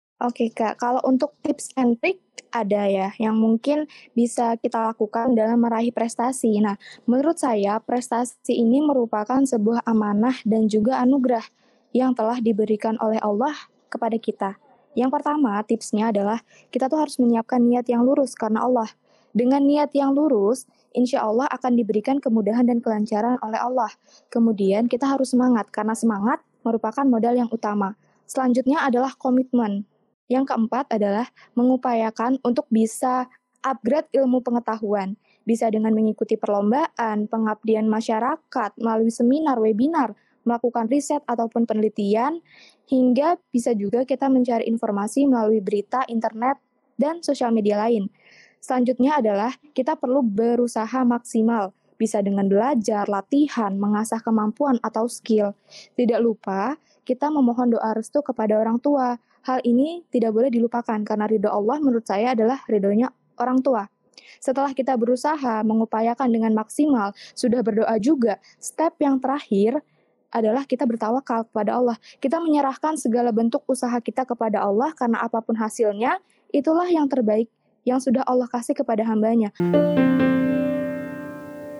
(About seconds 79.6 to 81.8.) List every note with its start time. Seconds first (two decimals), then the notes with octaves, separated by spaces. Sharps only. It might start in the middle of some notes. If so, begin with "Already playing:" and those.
Already playing: F3
79.74 D4
79.97 C4
80.19 C4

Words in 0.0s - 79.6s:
Oke, Kak. Kalau untuk tips and trik ada ya, yang mungkin bisa kita lakukan dalam meraih prestasi. Nah, menurut saya prestasi ini merupakan sebuah amanah dan juga anugerah yang telah diberikan oleh Allah kepada kita. Yang pertama, tipsnya adalah kita tuh harus menyiapkan niat yang lurus karena Allah. Dengan niat yang lurus, insya Allah akan diberikan kemudahan dan kelancaran oleh Allah. Kemudian kita harus semangat, karena semangat merupakan modal yang utama. Selanjutnya adalah komitmen. Yang keempat adalah mengupayakan untuk bisa upgrade ilmu pengetahuan. Bisa dengan mengikuti perlombaan, pengabdian masyarakat, melalui seminar, webinar, melakukan riset ataupun penelitian, hingga bisa juga kita mencari informasi melalui berita, internet, dan sosial media lain. Selanjutnya adalah kita perlu berusaha maksimal, bisa dengan belajar, latihan, mengasah kemampuan atau skill. Tidak lupa, kita memohon doa restu kepada orang tua. Hal ini tidak boleh dilupakan karena ridho Allah menurut saya adalah ridhonya orang tua. Setelah kita berusaha mengupayakan dengan maksimal, sudah berdoa juga, step yang terakhir adalah kita bertawakal kepada Allah. Kita menyerahkan segala bentuk usaha kita kepada Allah karena apa pun hasilnya, itulah yang terbaik yang sudah Allah kasih kepada hambanya.